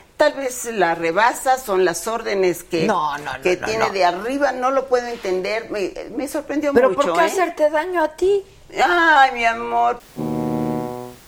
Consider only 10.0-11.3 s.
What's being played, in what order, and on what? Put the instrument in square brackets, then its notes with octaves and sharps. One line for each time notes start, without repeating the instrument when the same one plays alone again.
[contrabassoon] D#2 [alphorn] B2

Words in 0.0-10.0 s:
Tal vez la rebasa, son las órdenes que, No, no, no, que tiene de arriba, no lo puedo entender. Me, me sorprendió ¿Pero mucho. por qué ¿eh? hacerte daño a ti? Ay, mi amor,